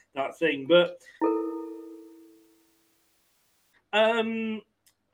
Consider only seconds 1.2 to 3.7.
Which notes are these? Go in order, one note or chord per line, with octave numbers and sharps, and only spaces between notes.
E4 A4 A#4